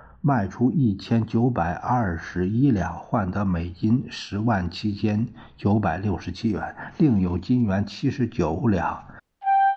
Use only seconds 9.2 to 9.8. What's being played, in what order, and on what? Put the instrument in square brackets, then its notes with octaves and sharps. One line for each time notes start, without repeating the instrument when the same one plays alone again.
[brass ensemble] G5